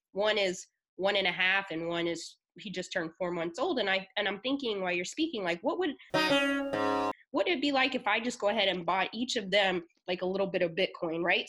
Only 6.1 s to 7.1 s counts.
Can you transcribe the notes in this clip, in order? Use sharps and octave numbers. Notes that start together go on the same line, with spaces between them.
F#3 D#4
C#4
G#2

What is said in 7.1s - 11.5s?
what it be like if i just go ahead and bought each of them like a little bit of bitcoin right?